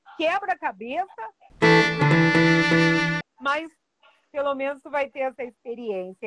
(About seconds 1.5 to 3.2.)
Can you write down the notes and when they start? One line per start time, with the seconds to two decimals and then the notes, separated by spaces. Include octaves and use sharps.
1.62 E3 A3 D4
1.99 D3 D4
2.11 E3
2.35 E3
2.71 E3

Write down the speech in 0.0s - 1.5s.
quebra a cabeça,